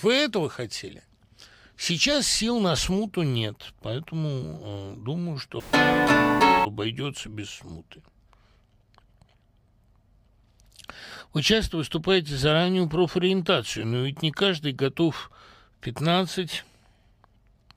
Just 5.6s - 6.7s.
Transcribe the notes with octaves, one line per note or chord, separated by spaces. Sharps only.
D3 F3 B3 D4
B2 A3 D4
F#3 C#4 F#4 A4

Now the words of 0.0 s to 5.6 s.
вы этого хотели. Сейчас сил на смуту нет, поэтому э, думаю, что